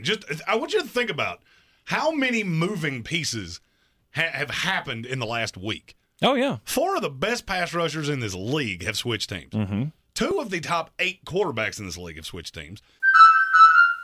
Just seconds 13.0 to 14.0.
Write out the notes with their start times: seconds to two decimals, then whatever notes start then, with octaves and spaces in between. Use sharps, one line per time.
13.02 G6
13.14 E6 F#6
13.33 G6
13.53 E6 F#6
13.69 F#6
13.73 F6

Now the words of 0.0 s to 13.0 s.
Just I want you to think about how many moving pieces ha- have happened in the last week. Oh yeah, Four of the best pass rushers in this league have switched teams. Mm-hmm. Two of the top eight quarterbacks in this league have switched teams,